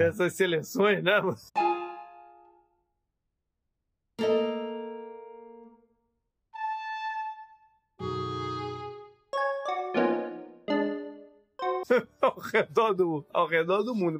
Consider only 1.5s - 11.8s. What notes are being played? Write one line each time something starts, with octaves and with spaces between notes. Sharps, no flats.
F4 G#4 G#5 A5
A#3 A4 D#5
A5
F#2 B2 D3 F#3 D#4 F#4 G#4
C#5 G#5
F#4 D5
F3 A#3 B3 C#4 D#4
G#3 D4
F#4 C5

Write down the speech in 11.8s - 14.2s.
ao, redor do, ao redor do mundo.